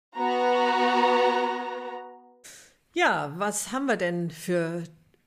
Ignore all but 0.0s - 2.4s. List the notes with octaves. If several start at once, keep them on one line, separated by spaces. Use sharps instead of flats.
B3 F#4 A#5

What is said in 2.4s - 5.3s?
Ja, was haben wir denn für